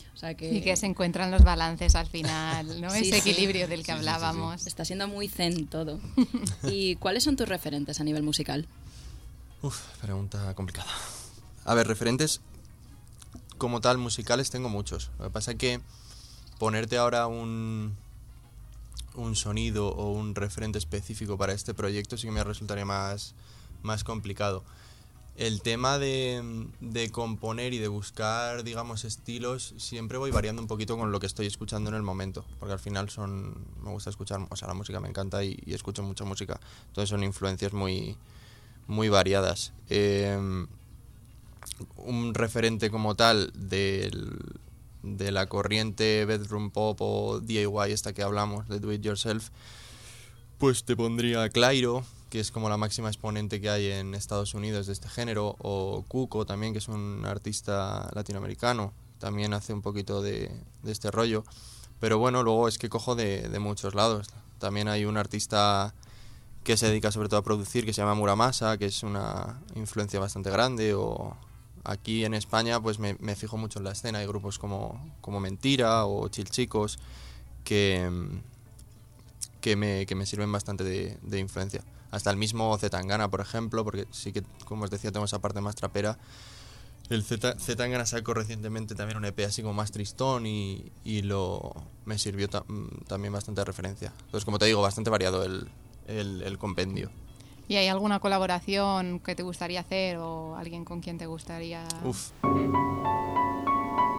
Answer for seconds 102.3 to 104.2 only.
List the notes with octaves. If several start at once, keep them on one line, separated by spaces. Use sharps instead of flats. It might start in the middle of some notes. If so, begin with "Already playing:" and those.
G1 F#2 C#3 G3 C#6
B5
A5
B5
C#6
B5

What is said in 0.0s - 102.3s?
O sea que, Y que se encuentran los balances al final, ¿no? Sí, Ese sí. equilibrio del que Sí, sí, sí, sí. hablábamos. está siendo muy zen todo. ¿Y cuáles son tus referentes a nivel musical? Uf, pregunta complicada. A ver, referentes como tal musicales tengo muchos. Lo que pasa es que ponerte ahora un un sonido o un referente específico para este proyecto sí que me resultaría más, más complicado. El tema de, de componer y de buscar, digamos, estilos, siempre voy variando un poquito con lo que estoy escuchando en el momento, porque al final son, me gusta escuchar, o sea, la música me encanta y, escucho mucha música, entonces son influencias muy, muy variadas. Eh, un referente como tal del, de la corriente bedroom pop o DIY esta que hablamos, de do it yourself, pues te pondría Clairo, que es como la máxima exponente que hay en Estados Unidos de este género, o Cuco también, que es un artista latinoamericano, también hace un poquito de, este rollo. Pero bueno, luego es que cojo de, de muchos lados. También hay un artista que se dedica sobre todo a producir, que se llama Muramasa, que es una influencia bastante grande, o aquí en España pues me, fijo mucho en la escena, hay grupos como, como Mentira o Chilchicos que, que, me, que me sirven bastante de, influencia. Hasta el mismo Zetangana, por ejemplo, porque sí que, como os decía, tengo esa parte más trapera. El Zetangana sacó recientemente también un EP así como más tristón y, y lo me sirvió mm, también bastante de referencia. Entonces, como te digo, bastante variado el, el compendio. ¿Y hay alguna colaboración que te gustaría hacer o alguien con quien te gustaría Uf.